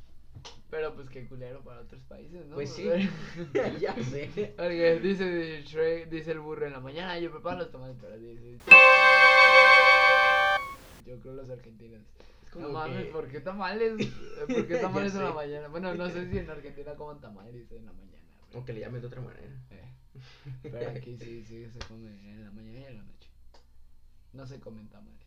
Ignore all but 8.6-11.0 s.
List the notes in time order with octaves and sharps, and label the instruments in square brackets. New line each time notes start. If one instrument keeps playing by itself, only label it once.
[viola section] C5 [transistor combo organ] D5 G5 [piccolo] C#6 [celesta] E7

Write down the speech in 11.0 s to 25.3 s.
yo creo los argentinos. No mames, que- ¿por qué tamales? ¿Por qué tamales en la mañana? Bueno, no sé si en Argentina coman tamales en la mañana. Aunque le llamen de otra manera. Eh. Pero aquí sí, sí se come en la mañana y en la noche. No se comen tamales.